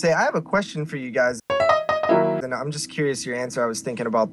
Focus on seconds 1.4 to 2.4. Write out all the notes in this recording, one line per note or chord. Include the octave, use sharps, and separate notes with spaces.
C#5
E5
D#5
D#5
D#5
D#3 F#3 A#3 E4 E5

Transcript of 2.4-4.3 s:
and I'm just curious your answer. I was thinking about